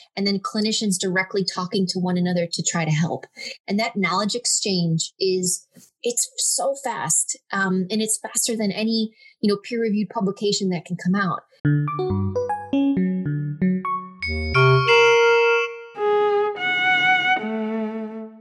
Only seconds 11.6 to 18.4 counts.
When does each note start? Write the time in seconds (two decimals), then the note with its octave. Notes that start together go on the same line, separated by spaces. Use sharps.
11.65 D3
11.88 D6
11.99 F#4
12.10 G2
12.36 B4
12.49 G#5
12.73 C#4
12.97 F#3
13.26 D3
13.62 F#3
13.85 C#6
14.22 D#2 C#7
14.54 C3 C#6 F6 D7
14.87 A#4 C7 E7 F#7
15.98 G#4
16.58 F#5
17.41 A3